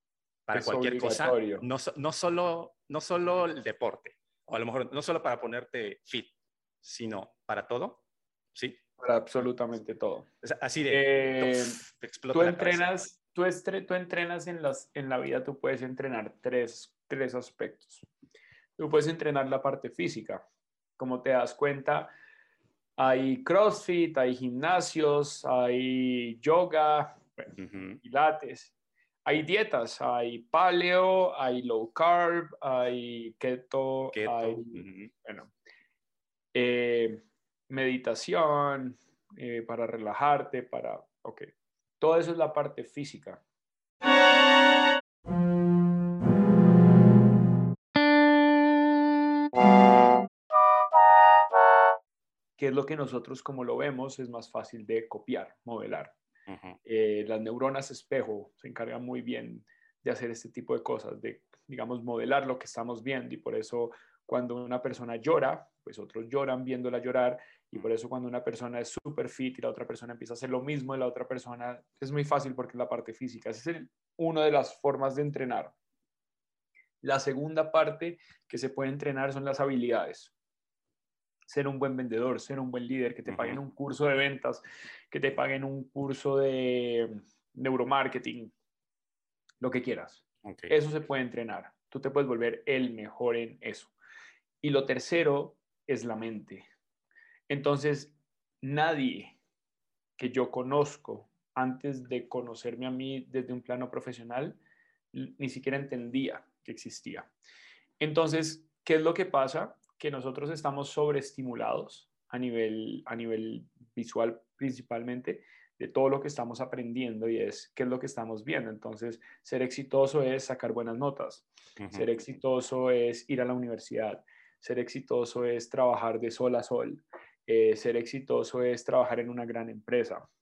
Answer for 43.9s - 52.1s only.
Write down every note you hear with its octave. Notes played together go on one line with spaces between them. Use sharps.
C4 D4 C#5 F#5 A5 A#5
F3
B2 F3 G3 G#3
D4
B2 G3 A3 F5
D#5 F#5 B5 D6
D#5 F#5 G#5 A#5
A#4 C#5 E5 F#5 A5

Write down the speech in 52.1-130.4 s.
que es lo que nosotros como lo vemos es más fácil de copiar, modelar. Eh, las neuronas espejo se encargan muy bien de hacer este tipo de cosas, de, digamos, modelar lo que estamos viendo y por eso cuando una persona llora, pues otros lloran viéndola llorar y por eso cuando una persona es súper fit y la otra persona empieza a hacer lo mismo de la otra persona, es muy fácil porque es la parte física. Esa es una de las formas de entrenar. La segunda parte que se puede entrenar son las habilidades. Ser un buen vendedor, ser un buen líder, que te paguen un curso de ventas, que te paguen un curso de neuromarketing, lo que quieras. Eso se puede entrenar. Tú te puedes volver el mejor en eso. Y lo tercero es la mente. Entonces, nadie que yo conozco antes de conocerme a mí desde un plano profesional, ni siquiera entendía que existía. Entonces, ¿qué es lo que pasa? Que nosotros estamos sobreestimulados a nivel, a nivel visual principalmente de todo lo que estamos aprendiendo y es qué es lo que estamos viendo. Entonces, ser exitoso es sacar buenas notas, ser exitoso es ir a la universidad, ser exitoso es trabajar de sol a sol, eh, ser exitoso es trabajar en una gran empresa.